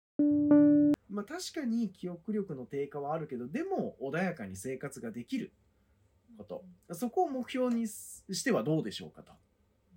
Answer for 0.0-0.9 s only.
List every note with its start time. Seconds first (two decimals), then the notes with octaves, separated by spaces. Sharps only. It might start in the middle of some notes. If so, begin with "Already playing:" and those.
0.19 D4
0.51 D4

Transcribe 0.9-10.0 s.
まあ確かに記憶力の低下はあるけど、でも穏やかに生活ができること。そこを目標にししてはどうでしょうかと。